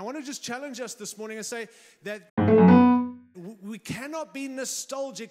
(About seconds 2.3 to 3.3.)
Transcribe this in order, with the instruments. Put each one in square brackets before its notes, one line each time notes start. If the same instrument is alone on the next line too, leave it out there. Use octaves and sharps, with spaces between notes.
[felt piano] G#2
A3
F#2
B3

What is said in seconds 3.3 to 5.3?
we cannot be nostalgic